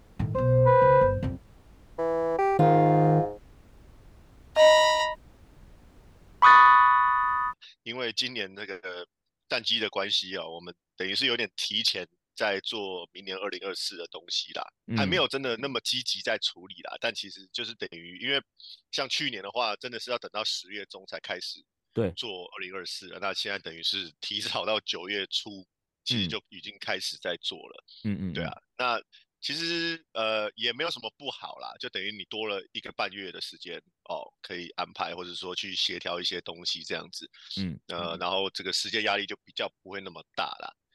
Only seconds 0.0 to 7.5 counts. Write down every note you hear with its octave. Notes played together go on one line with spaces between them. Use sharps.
A2 D#3
B1 B2 C5
B4
C#2
G1
F2 G3
E3
G4
G#2 D#3 F4
D#5 A#5 B5
B5 C#6 D#6 F#6 A6